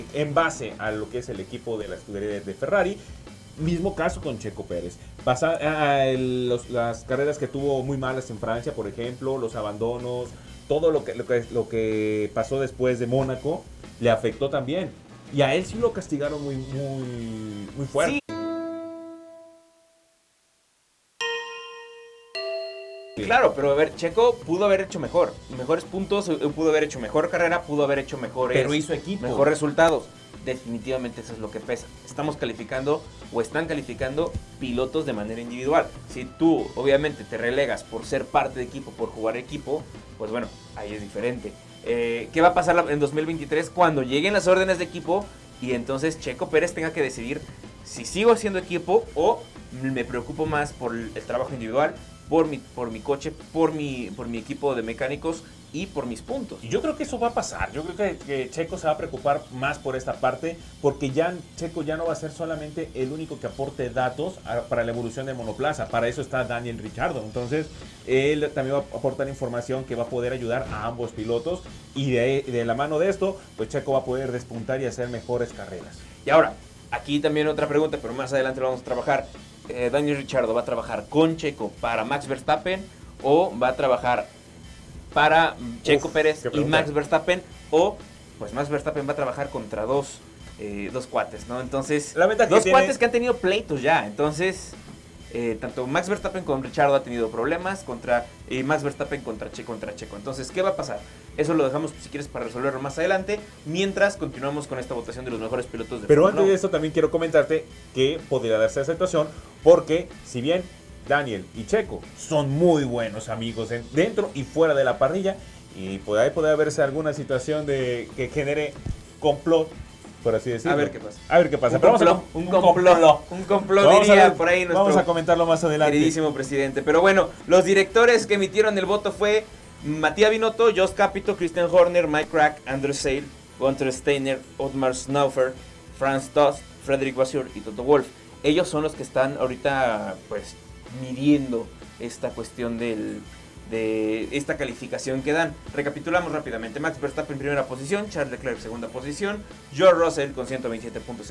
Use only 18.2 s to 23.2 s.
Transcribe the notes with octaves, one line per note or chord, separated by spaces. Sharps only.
E4
A#4 A#5 C6 A#6 D#7 F7
G4 E5 F7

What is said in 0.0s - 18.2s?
en base a lo que es el equipo de la escudería de Ferrari, mismo caso con Checo Pérez. Pasa, las carreras que tuvo muy malas en Francia, por ejemplo, los abandonos, todo lo que, lo que, lo que pasó después de Mónaco, le afectó también. Y a él sí lo castigaron muy, muy, muy fuerte.